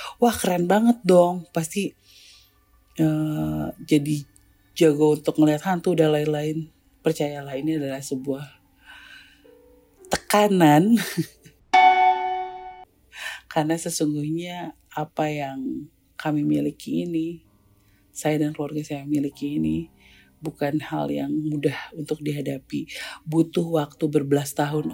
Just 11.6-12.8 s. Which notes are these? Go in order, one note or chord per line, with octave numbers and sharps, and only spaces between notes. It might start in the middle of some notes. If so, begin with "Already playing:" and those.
F#4 A5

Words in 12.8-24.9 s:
karena sesungguhnya apa yang kami miliki ini, saya dan keluarga saya miliki ini bukan hal yang mudah untuk dihadapi. Butuh waktu berbelas tahun